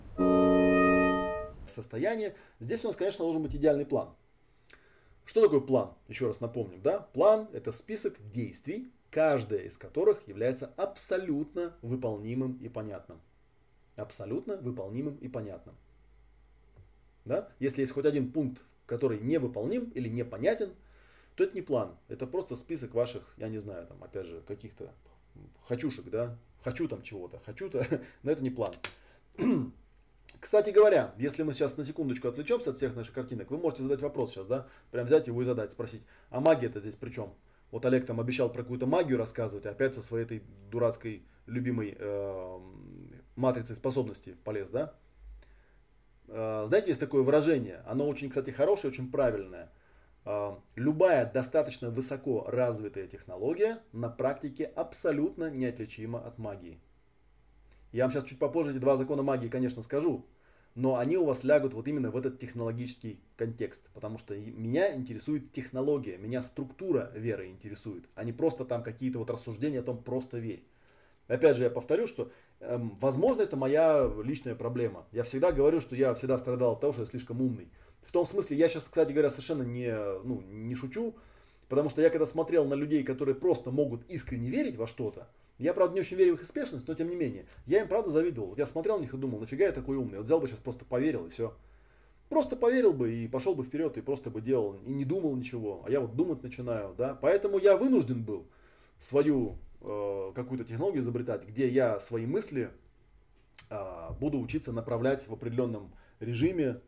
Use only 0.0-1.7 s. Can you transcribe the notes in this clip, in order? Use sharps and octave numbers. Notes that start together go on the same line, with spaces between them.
F#2 A4 D#5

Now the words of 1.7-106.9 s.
состояние, здесь у нас, конечно, должен быть идеальный план. Что такое план? Еще раз напомним, да? План это список действий, каждая из которых является абсолютно выполнимым и понятным. Абсолютно выполнимым и понятным. Да? Если есть хоть один пункт, который невыполним или непонятен, то это не план. Это просто список ваших, я не знаю, там, опять же, каких-то хочушек, да, хочу там чего-то, хочу-то, но это не план. Кстати говоря, если мы сейчас на секундочку отвлечемся от всех наших картинок, вы можете задать вопрос сейчас, да? Прям взять его и задать, спросить, а магия это здесь при чем? Вот Олег там обещал про какую-то магию рассказывать, опять со своей этой дурацкой любимой э, матрицей способностей полез, да? Э, знаете, есть такое выражение, оно очень, кстати, хорошее, очень правильное. Э, любая достаточно высоко развитая технология на практике абсолютно неотличима от магии. Я вам сейчас чуть попозже эти два закона магии, конечно, скажу, но они у вас лягут вот именно в этот технологический контекст, потому что меня интересует технология, меня структура веры интересует, а не просто там какие-то вот рассуждения о том, просто верь. Опять же, я повторю, что, эм, возможно, это моя личная проблема. Я всегда говорю, что я всегда страдал от того, что я слишком умный. В том смысле, я сейчас, кстати говоря, совершенно не, ну, не шучу, потому что я когда смотрел на людей, которые просто могут искренне верить во что-то, я, правда, не очень верю в их успешность, но тем не менее, я им, правда, завидовал. Вот я смотрел на них и думал, нафига я такой умный, вот взял бы сейчас просто поверил и все. Просто поверил бы и пошел бы вперед, и просто бы делал, и не думал ничего, а я вот думать начинаю, да. Поэтому я вынужден был свою э, какую-то технологию изобретать, где я свои мысли э, буду учиться направлять в определенном режиме,